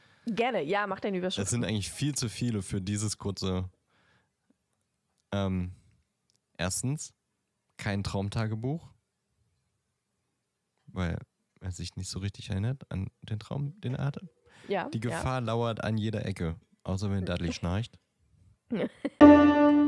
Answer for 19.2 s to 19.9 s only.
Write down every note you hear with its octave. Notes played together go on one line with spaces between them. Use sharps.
D4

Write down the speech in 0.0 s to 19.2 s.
Gerne, ja, mach deine Überschrift. Es sind eigentlich viel zu viele für dieses kurze. Ähm, erstens, kein Traumtagebuch, weil er sich nicht so richtig erinnert an den Traum, den er hatte. ja, Die Gefahr lauert an jeder Ecke, außer wenn Dudley schnarcht.